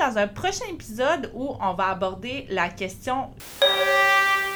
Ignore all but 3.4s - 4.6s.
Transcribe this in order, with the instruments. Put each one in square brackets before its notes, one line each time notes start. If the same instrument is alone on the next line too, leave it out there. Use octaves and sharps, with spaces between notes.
[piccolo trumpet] G4 [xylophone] C#5